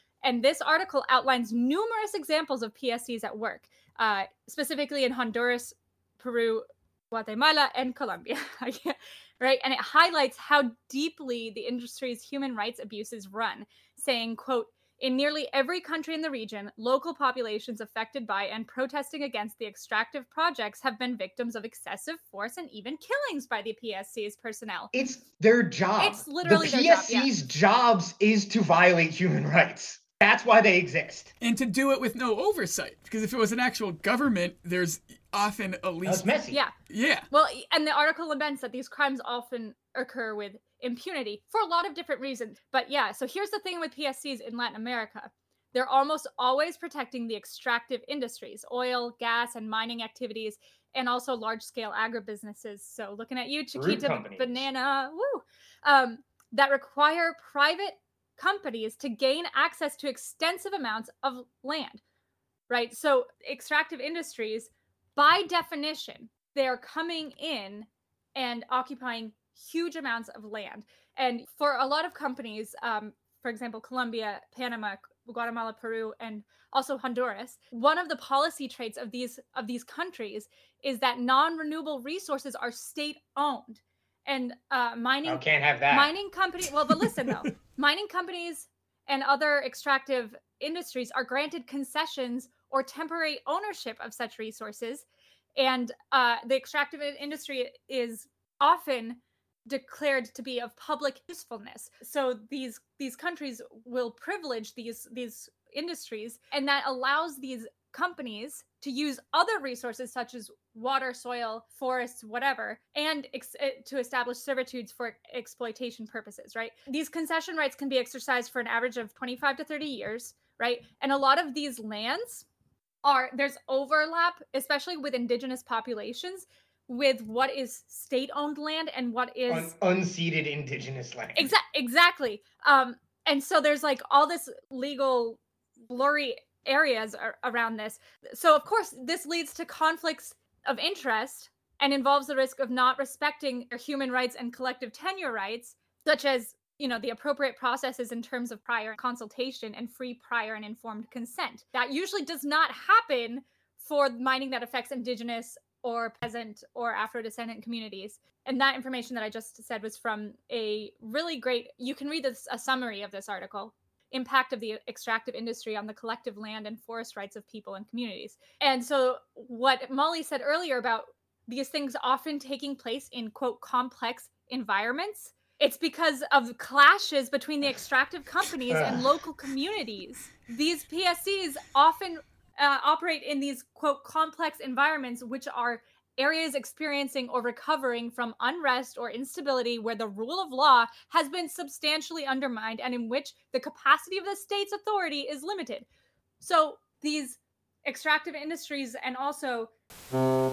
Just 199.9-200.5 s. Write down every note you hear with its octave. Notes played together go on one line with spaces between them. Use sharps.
C3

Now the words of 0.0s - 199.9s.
And this article outlines numerous examples of PSCs at work, uh, specifically in Honduras, Peru, Guatemala, and Colombia. right? And it highlights how deeply the industry's human rights abuses run, saying, quote, in nearly every country in the region, local populations affected by and protesting against the extractive projects have been victims of excessive force and even killings by the PSC's personnel. it's their job It's literally the their job, yeah. psc's jobs is to violate human rights that's why they exist And to do it with no oversight, because if it was an actual government, there's often at that's least messy Yeah. yeah. Well, and the article laments that these crimes often occur with impunity for a lot of different reasons. But yeah, so here's the thing with PSCs in Latin America. they're almost always protecting the extractive industries, oil, gas, and mining activities, and also large scale agribusinesses. So, looking at you, Chiquita Banana, woo, um, that require private companies to gain access to extensive amounts of land, right? So, extractive industries, by definition, they're coming in and occupying huge amounts of land. And for a lot of companies, um, for example, Colombia, Panama, Guatemala, Peru, and also Honduras. One of the policy traits of these of these countries is that non-renewable resources are state-owned, and uh, mining oh, can't have that. Mining company. Well, but listen though, mining companies and other extractive industries are granted concessions or temporary ownership of such resources, and uh, the extractive industry is often declared to be of public usefulness. So these these countries will privilege these these industries and that allows these companies to use other resources such as water soil forests whatever and ex- eh, to establish servitudes for exploitation purposes right? These concession rights can be exercised for an average of 25 to 30 years right? And a lot of these lands are there's overlap especially with indigenous populations with what is state owned land and what is Un- unceded indigenous land. Exa- exactly. Um, and so there's like all this legal blurry areas ar- around this. So of course this leads to conflicts of interest and involves the risk of not respecting human rights and collective tenure rights, such as you know the appropriate processes in terms of prior consultation and free prior and informed consent. That usually does not happen for mining that affects indigenous or peasant or Afro descendant communities. And that information that I just said was from a really great, you can read this, a summary of this article impact of the extractive industry on the collective land and forest rights of people and communities. And so, what Molly said earlier about these things often taking place in quote complex environments, it's because of clashes between the extractive companies and local communities. These PSCs often uh, operate in these quote complex environments which are areas experiencing or recovering from unrest or instability where the rule of law has been substantially undermined and in which the capacity of the state's authority is limited. So these extractive industries and also